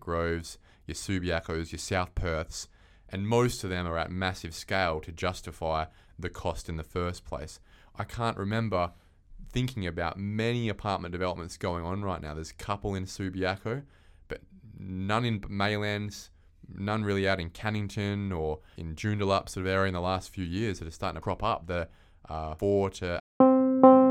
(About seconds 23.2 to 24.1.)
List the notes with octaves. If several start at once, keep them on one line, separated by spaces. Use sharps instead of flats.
C4
C4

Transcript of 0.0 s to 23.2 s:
Groves, your Subiacos, your South Perths, and most of them are at massive scale to justify the cost in the first place. I can't remember thinking about many apartment developments going on right now. There's a couple in Subiaco, but none in Maylands, none really out in Cannington or in Joondalup sort of area in the last few years that are starting to crop up. The uh, four to